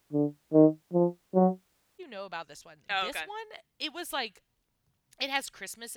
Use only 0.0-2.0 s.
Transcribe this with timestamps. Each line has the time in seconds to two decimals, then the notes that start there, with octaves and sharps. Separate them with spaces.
0.13 D3
0.53 D#3
0.93 F3
1.35 F#3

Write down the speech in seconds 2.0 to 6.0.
you know about this one. Oh, this okay. one, it was like it has Christmas